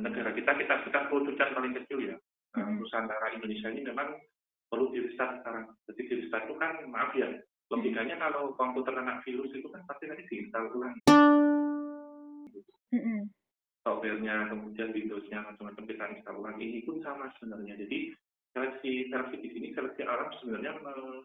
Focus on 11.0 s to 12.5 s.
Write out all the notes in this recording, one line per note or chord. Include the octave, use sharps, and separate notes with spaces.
D4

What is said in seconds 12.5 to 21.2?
gitu hmm. softwarenya kemudian Windowsnya macam-macam kita install ulang ini pun sama sebenarnya jadi seleksi seleksi di sini seleksi alam sebenarnya